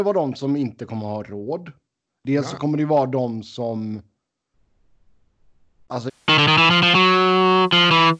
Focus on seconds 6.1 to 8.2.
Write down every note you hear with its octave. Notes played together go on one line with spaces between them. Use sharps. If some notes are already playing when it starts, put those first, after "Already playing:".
D#3
D3
D#3
E3
F3
F3
F#3
F3
E3